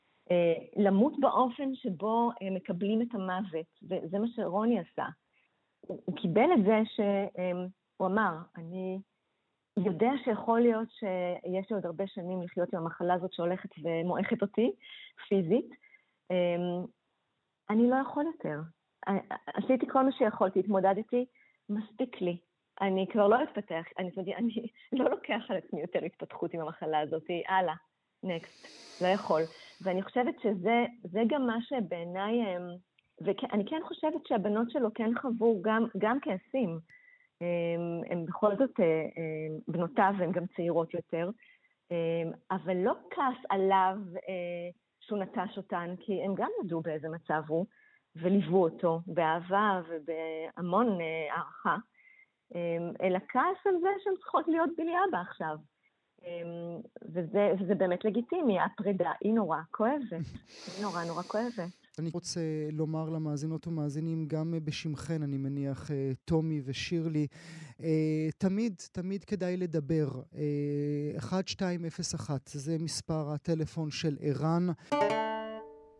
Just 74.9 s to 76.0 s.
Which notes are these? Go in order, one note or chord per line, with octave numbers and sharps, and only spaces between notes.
D4
G#3
A3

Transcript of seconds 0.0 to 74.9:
אה, למות באופן שבו אה, מקבלים את המוות, וזה מה שרוני עשה. הוא, הוא קיבל את זה שהוא אמר, אני יודע שיכול להיות שיש לי עוד הרבה שנים לחיות עם המחלה הזאת שהולכת ומועכת אותי פיזית. אה, אני לא יכול יותר. אה, עשיתי כל מה שיכולתי, התמודדתי, מספיק לי. אני כבר לא אתפתח, אני, אני לא לוקח על עצמי יותר התפתחות עם המחלה הזאת, הלאה, נקסט, לא יכול. ואני חושבת שזה זה גם מה שבעיניי, אמ, ואני כן חושבת שהבנות שלו כן חוו גם, גם כעסים. אמ, הן בכל זאת אה, אה, בנותיו, והן גם צעירות יותר, אמ, אבל לא כעס עליו אה, שהוא נטש אותן, כי הם גם ידעו באיזה מצב הוא, וליוו אותו באהבה ובהמון אה, הערכה, אמ, אלא כעס על זה שהן צריכות להיות בלי אבא עכשיו. אמ, וזה, וזה באמת לגיטימי, הפרידה היא נורא כואבת, היא נורא נורא כואבת. אני רוצה לומר למאזינות ומאזינים, גם בשמכן, אני מניח, אה, טומי ושירלי, אה, תמיד, תמיד כדאי לדבר. אה, 1201, זה מספר הטלפון של ערן.